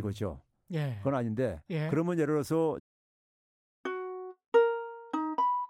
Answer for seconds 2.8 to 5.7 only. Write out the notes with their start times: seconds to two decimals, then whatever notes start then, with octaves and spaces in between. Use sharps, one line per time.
3.85 F#4
4.54 A#4
5.13 D#4
5.38 B5